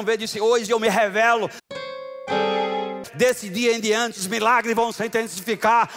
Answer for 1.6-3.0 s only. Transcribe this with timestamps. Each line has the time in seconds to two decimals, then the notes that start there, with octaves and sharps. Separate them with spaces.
1.71 C5 C#5
2.28 G3 C4 G#4 A4 G5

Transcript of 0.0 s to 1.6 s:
ver, disse: Hoje eu me revelo,